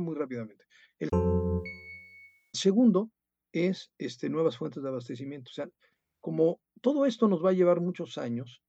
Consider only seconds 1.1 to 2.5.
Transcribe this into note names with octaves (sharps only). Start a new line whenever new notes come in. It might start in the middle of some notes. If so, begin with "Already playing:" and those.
F2 F#3 A4 C5
C#7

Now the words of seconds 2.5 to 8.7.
segundo es este, nuevas fuentes de abastecimiento. O sea, como todo esto nos va a llevar muchos años